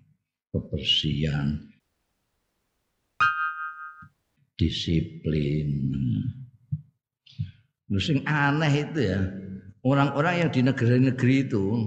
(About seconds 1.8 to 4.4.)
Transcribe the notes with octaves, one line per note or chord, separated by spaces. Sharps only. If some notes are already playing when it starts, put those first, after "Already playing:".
D#6 F6 G6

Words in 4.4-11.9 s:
disiplin. Sing aneh itu ya, orang-orang yang di negeri-negeri itu,